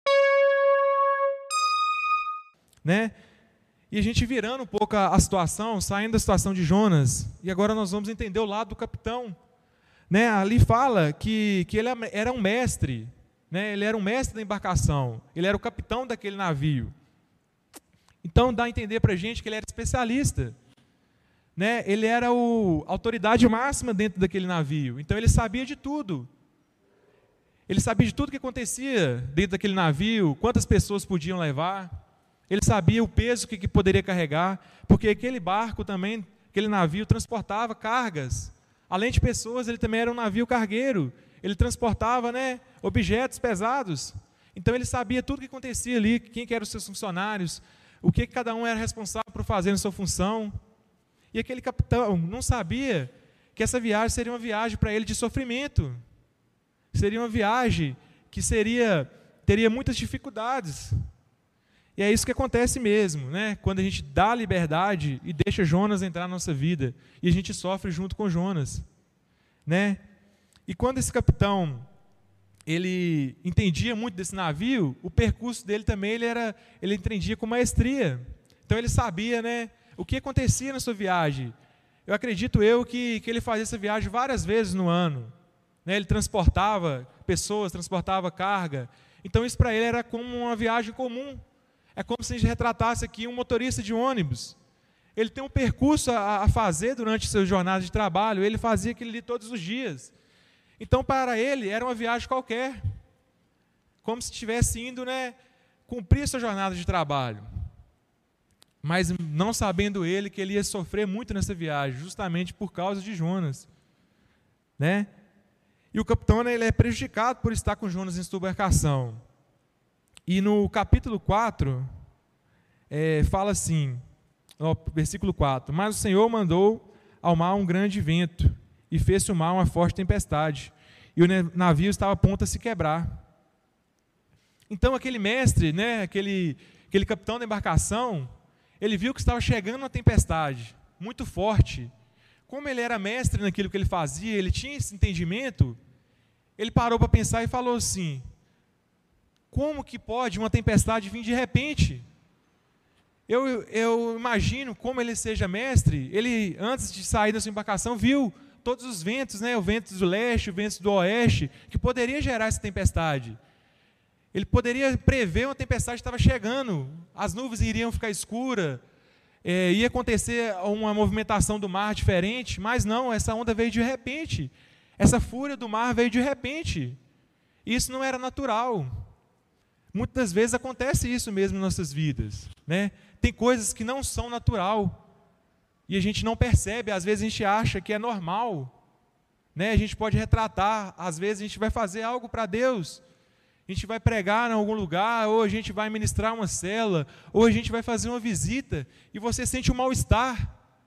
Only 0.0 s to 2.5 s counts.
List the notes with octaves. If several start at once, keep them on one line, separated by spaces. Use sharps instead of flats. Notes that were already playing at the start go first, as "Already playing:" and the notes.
C#5
D#6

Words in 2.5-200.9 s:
Né? E a gente virando um pouco a, a situação, saindo da situação de Jonas, e agora nós vamos entender o lado do capitão. Né? Ali fala que, que ele era um mestre, né? ele era um mestre da embarcação, ele era o capitão daquele navio. Então dá a entender para a gente que ele era especialista né, ele era o, autoridade máxima dentro daquele navio. Então ele sabia de tudo. Ele sabia de tudo que acontecia dentro daquele navio, quantas pessoas podiam levar. Ele sabia o peso que, que poderia carregar, porque aquele barco também, aquele navio transportava cargas. Além de pessoas, ele também era um navio cargueiro. ele transportava né, objetos pesados. Então ele sabia tudo o que acontecia ali, quem que eram os seus funcionários, o que, que cada um era responsável por fazer na sua função. E aquele capitão não sabia que essa viagem seria uma viagem para ele de sofrimento. Seria uma viagem que seria teria muitas dificuldades. E é isso que acontece mesmo, né? Quando a gente dá liberdade e deixa Jonas entrar na nossa vida, e a gente sofre junto com Jonas, né? E quando esse capitão ele entendia muito desse navio, o percurso dele também ele era, ele entendia com maestria. Então ele sabia, né, o que acontecia na sua viagem. Eu acredito eu que, que ele fazia essa viagem várias vezes no ano. Né? Ele transportava pessoas, transportava carga. Então isso para ele era como uma viagem comum. É como se a gente retratasse aqui um motorista de ônibus. Ele tem um percurso a, a fazer durante sua jornada de trabalho, ele fazia aquilo ali todos os dias. Então, para ele, era uma viagem qualquer. Como se estivesse indo né, cumprir sua jornada de trabalho. Mas não sabendo ele que ele ia sofrer muito nessa viagem, justamente por causa de Jonas. Né? E o capitão né, ele é prejudicado por estar com Jonas em sua embarcação. E no capítulo 4, é, fala assim, versículo 4: Mas o Senhor mandou ao mar um grande vento, e fez-se o mar uma forte tempestade, e o navio estava a ponto a se quebrar. Então aquele mestre, né, aquele, aquele capitão da embarcação, ele viu que estava chegando uma tempestade muito forte. Como ele era mestre naquilo que ele fazia, ele tinha esse entendimento, ele parou para pensar e falou assim: como que pode uma tempestade vir de repente? Eu, eu imagino como ele seja mestre, ele, antes de sair da sua embarcação, viu todos os ventos, né, o vento do leste, o vento do oeste, que poderia gerar essa tempestade. Ele poderia prever uma tempestade que estava chegando, as nuvens iriam ficar escuras, é, ia acontecer uma movimentação do mar diferente, mas não, essa onda veio de repente. Essa fúria do mar veio de repente. Isso não era natural. Muitas vezes acontece isso mesmo em nossas vidas. Né? Tem coisas que não são natural. E a gente não percebe, às vezes a gente acha que é normal. Né? A gente pode retratar, às vezes a gente vai fazer algo para Deus. A gente vai pregar em algum lugar, ou a gente vai ministrar uma cela, ou a gente vai fazer uma visita, e você sente um mal-estar,